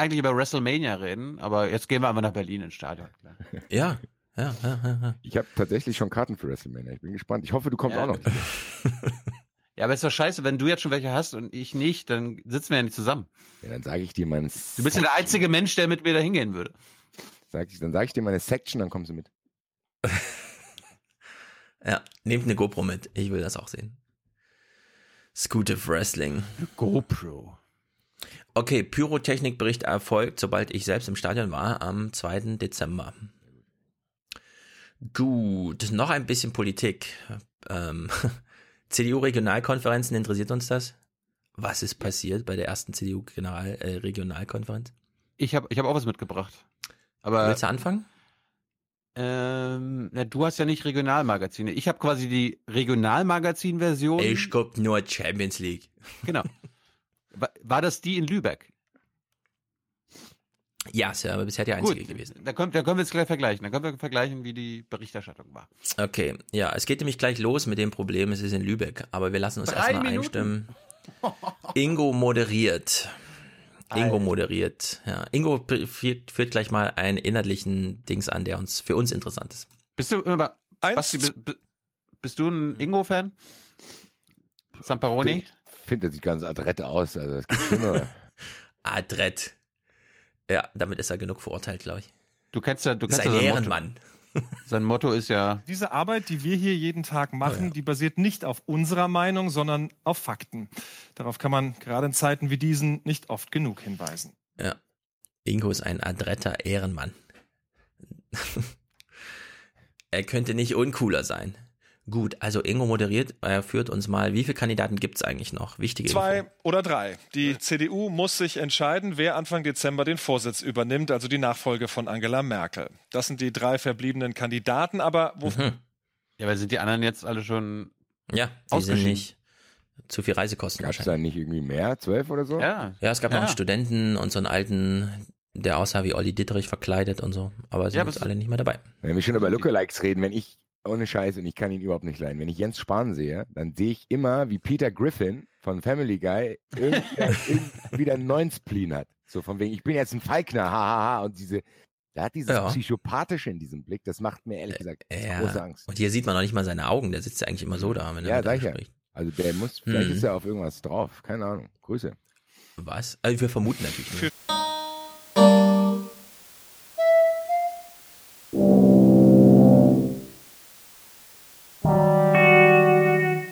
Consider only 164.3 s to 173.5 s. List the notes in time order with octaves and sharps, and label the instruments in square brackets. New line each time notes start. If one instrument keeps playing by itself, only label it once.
[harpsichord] D#4
G3 A#3 D4
[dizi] E5
F5
[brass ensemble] G1 C2
[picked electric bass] D#3 F#3 [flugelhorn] G3
[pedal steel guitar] F#4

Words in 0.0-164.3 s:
eigentlich über WrestleMania reden, aber jetzt gehen wir einfach nach Berlin ins Stadion. Ja, ja, ja, ja. Ich habe tatsächlich schon Karten für WrestleMania. Ich bin gespannt. Ich hoffe, du kommst ja, auch noch. ja, aber ist doch scheiße, wenn du jetzt schon welche hast und ich nicht, dann sitzen wir ja nicht zusammen. Ja, dann sage ich dir mein. Du bist ja der einzige Mensch, der mit mir da hingehen würde. Sag ich, dann sage ich dir meine Section, dann kommst du mit. ja, nehmt eine GoPro mit. Ich will das auch sehen. Scooter Wrestling. GoPro. Okay, Pyrotechnikbericht erfolgt, sobald ich selbst im Stadion war, am 2. Dezember. Gut, noch ein bisschen Politik. Ähm, CDU-Regionalkonferenzen, interessiert uns das? Was ist passiert bei der ersten CDU-Regionalkonferenz? Äh, ich habe ich hab auch was mitgebracht. Aber Willst du anfangen? Ähm, na, du hast ja nicht Regionalmagazine. Ich habe quasi die Regionalmagazin-Version. Ich guck nur Champions League. Genau. War, war das die in Lübeck? Ja, ist ja aber bisher die einzige gewesen. Da können, da können wir jetzt gleich vergleichen. Da können wir vergleichen, wie die Berichterstattung war. Okay, ja, es geht nämlich gleich los mit dem Problem, es ist in Lübeck, aber wir lassen uns Drei erstmal Minuten. einstimmen. Ingo moderiert. Ingo Alter. moderiert, ja. Ingo führt, führt gleich mal einen inhaltlichen Dings an, der uns für uns interessant ist. Bist du, aber, Basti, bi- bi- bist du ein Ingo-Fan? Samparoni? Ich finde, das sieht ganz adrett aus. Also das gibt schlimmere. Adrett. Ja, damit ist er genug verurteilt, glaube ich. Du kennst ja, du Ist kennst ein ja sein Ehrenmann. Motto. Sein Motto ist ja, Diese Arbeit, die wir hier jeden Tag machen, die basiert nicht auf unserer Meinung, sondern auf Fakten. Darauf kann man gerade in Zeiten wie diesen nicht oft genug hinweisen. Ja. Ingo ist ein adretter Ehrenmann. er könnte nicht uncooler sein. Gut, also Ingo moderiert, er führt uns mal, wie viele Kandidaten gibt's eigentlich noch? Wichtige Zwei Info. oder drei. Die CDU muss sich entscheiden, wer Anfang Dezember den Vorsitz übernimmt, also die Nachfolge von Angela Merkel. Das sind die drei verbliebenen Kandidaten, aber wo Mhm. ja, weil sind die anderen jetzt alle schon Ja, die sind ausgeschieden? nicht zu viel Reisekosten Gab es da nicht irgendwie mehr? Zwölf oder so? Ja. Ja, es gab noch Ja. einen Studenten und so einen alten, der aussah wie Olli Dittrich verkleidet und so, aber sind Ja, jetzt aber alle nicht mehr dabei. Wenn wir schon über Lookalikes reden, wenn ich, ohne Scheiß, und ich kann ihn überhaupt nicht leiden, wenn ich Jens Spahn sehe, dann sehe ich immer, wie Peter Griffin von Family Guy wieder einen neuen Spleen hat. So von wegen, ich bin jetzt ein Falkner, hahaha, und diese, der hat dieses Ja. Psychopathische in diesem Blick, das macht mir ehrlich gesagt Ja. große Angst. Und hier sieht man noch nicht mal seine Augen, der sitzt ja eigentlich immer so da, wenn er Ja, mit sag ja. spricht. Also der muss, vielleicht Mhm. ist er auf irgendwas drauf, keine Ahnung. Grüße. Was? Also wir vermuten natürlich. nur. für